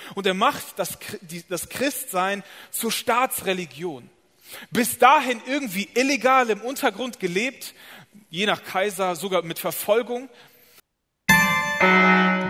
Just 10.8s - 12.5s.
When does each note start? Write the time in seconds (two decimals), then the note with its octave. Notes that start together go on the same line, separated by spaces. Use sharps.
11.29 C5 D5 A5
11.81 F#3 D#4 E4 G#4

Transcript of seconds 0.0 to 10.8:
Und er macht das, das Christsein zur Staatsreligion. Bis dahin irgendwie illegal im Untergrund gelebt, je nach Kaiser sogar mit Verfolgung,